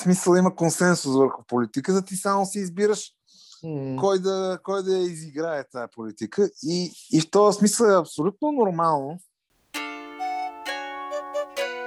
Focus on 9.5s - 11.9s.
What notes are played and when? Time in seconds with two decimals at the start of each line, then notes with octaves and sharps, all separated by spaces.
9.74 D4 F4 A4
10.20 F#5
10.66 D4 F#4 C#5 G#5
11.11 D5
11.34 D5
11.57 B3 F4 B4 C#5 F#5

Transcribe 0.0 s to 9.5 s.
в смисъл има консенсус върху политиката, ти само си избираш М. кой да, кой да изиграе тази политика. И, и в този смисъл е абсолютно нормално